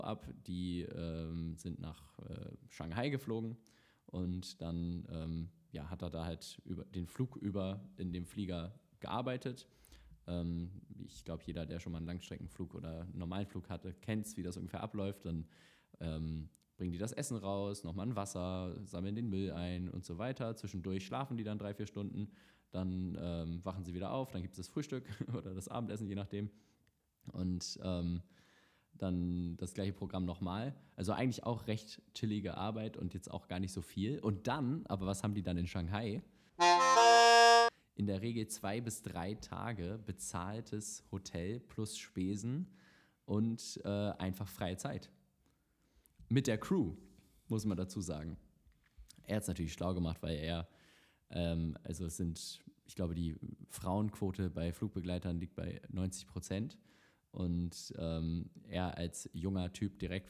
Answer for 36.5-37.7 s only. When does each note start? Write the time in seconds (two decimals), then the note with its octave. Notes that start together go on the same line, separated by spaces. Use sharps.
36.60 F3
36.79 C4
36.96 A#3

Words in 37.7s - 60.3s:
In der Regel zwei bis drei Tage bezahltes Hotel plus Spesen und äh, einfach freie Zeit. Mit der Crew. muss man dazu sagen. Er hat es natürlich schlau gemacht, weil er, ähm, also es sind, ich glaube, die Frauenquote bei Flugbegleitern liegt bei 90 Prozent. Und ähm, er als junger Typ direkt